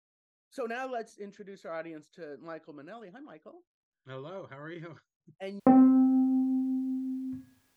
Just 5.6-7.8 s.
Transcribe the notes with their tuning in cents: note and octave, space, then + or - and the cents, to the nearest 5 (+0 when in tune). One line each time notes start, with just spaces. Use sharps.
C4 -5